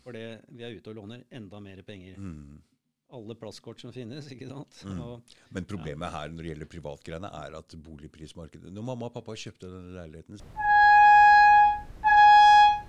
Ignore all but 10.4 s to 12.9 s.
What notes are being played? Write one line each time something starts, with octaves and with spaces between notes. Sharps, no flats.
G#5
G#5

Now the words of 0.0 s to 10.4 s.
fordi vi er ute og låner enda mer penger. Mm. Alle plastkort som finnes. ikke sant? Mm. Og, Men problemet ja. her når det gjelder privatgreiene, er at boligprismarkedet Når mamma og pappa kjøpte denne leiligheten,